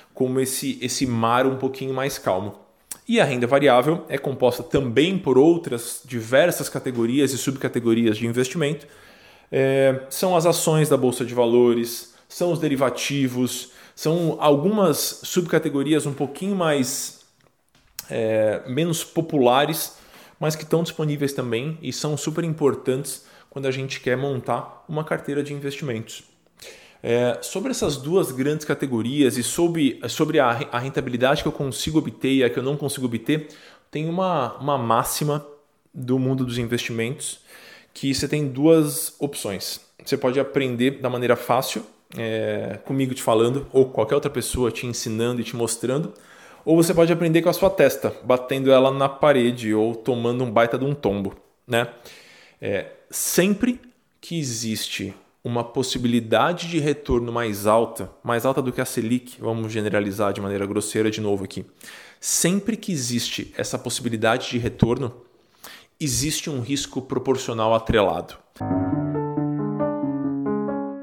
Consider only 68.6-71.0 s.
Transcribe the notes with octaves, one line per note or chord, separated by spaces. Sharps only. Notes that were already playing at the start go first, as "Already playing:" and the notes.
Already playing: G#1
F#2
D3
A4
D3
G#3
D4
C#3
C#3
G#3
C#4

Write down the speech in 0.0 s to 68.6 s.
como esse, esse mar um pouquinho mais calmo. E a renda variável é composta também por outras diversas categorias e subcategorias de investimento. É, são as ações da Bolsa de Valores, são os derivativos, são algumas subcategorias um pouquinho mais é, menos populares, mas que estão disponíveis também e são super importantes quando a gente quer montar uma carteira de investimentos. É, sobre essas duas grandes categorias e sobre, sobre a, a, rentabilidade que eu consigo obter e a que eu não consigo obter, tem uma, uma máxima do mundo dos investimentos que você tem duas opções. Você pode aprender da maneira fácil, é, comigo te falando, ou qualquer outra pessoa te ensinando e te mostrando, ou você pode aprender com a sua testa, batendo ela na parede ou tomando um baita de um tombo. Né? É, sempre que existe uma possibilidade de retorno mais alta, mais alta do que a Selic, vamos generalizar de maneira grosseira de novo aqui. Sempre que existe essa possibilidade de retorno, existe um risco proporcional atrelado.